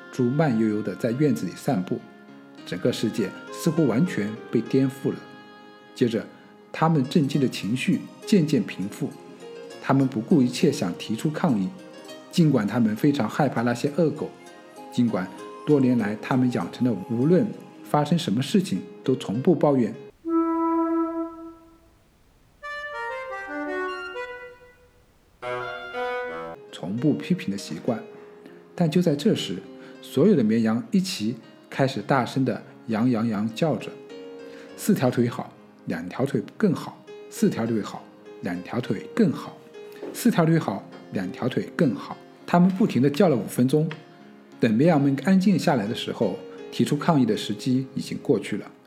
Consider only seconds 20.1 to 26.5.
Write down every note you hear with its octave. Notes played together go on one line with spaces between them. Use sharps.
E4
D5
A#4
C5
G4
D4
F#4
F6
B4
B2
F5
B3
E2